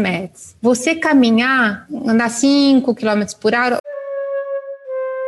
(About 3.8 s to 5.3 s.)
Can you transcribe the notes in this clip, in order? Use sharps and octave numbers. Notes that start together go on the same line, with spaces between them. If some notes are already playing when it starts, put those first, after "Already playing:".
D5
C#5
C5